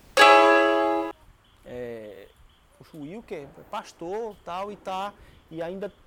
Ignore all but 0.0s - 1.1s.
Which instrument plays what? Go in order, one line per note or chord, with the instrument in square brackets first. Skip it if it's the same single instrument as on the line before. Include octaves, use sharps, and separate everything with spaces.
[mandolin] E4 G#4 C#5